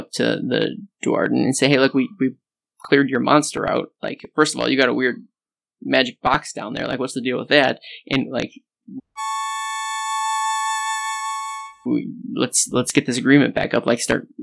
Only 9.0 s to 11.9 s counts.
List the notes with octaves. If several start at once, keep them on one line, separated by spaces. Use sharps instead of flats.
A5 C#6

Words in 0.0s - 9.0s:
up to the Duardin and say, "Hey, look, we we cleared your monster out. Like, first of all, you got a weird magic box down there. Like, what's the deal with that? And like,